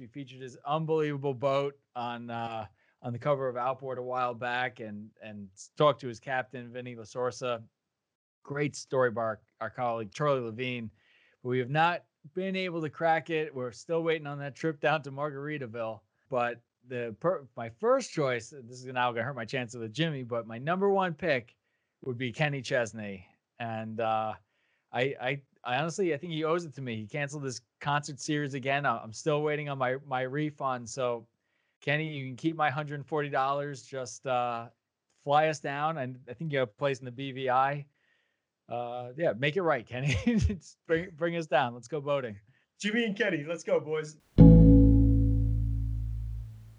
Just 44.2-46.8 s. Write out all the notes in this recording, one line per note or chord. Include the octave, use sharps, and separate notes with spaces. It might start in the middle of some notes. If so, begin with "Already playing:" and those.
A1 E3 C#4